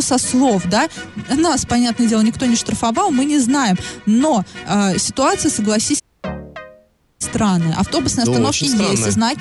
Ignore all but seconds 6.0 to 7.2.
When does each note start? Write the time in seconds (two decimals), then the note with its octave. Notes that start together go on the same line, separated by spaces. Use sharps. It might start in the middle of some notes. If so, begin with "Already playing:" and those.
6.24 D2 D3 F#3 C5 D#5
6.56 C5 D#5